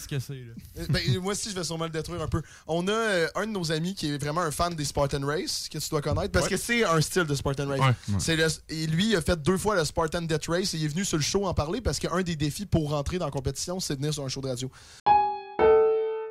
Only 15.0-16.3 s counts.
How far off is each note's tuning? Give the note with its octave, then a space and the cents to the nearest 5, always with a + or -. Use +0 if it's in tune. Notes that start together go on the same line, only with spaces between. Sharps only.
G4 +0 G#5 +0
A4 +5 D#5 +0 F#5 +45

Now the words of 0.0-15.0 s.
ce que c'est. là. ben, moi aussi, je vais sûrement le détruire un peu. On a euh, un de nos amis qui est vraiment un fan des Spartan Race, que tu dois connaître, parce Ouais. que c'est un style de Spartan Race. C'est le- et lui, il a fait deux fois le Spartan Death Race et il est venu sur le show en parler parce qu'un des défis pour rentrer dans la compétition, c'est de venir sur un show de radio.